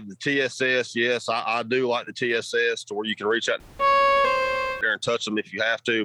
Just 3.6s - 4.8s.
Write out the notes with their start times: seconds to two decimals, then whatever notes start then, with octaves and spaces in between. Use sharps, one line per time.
3.81 C#5
4.24 C5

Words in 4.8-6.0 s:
there and touch them if you have to.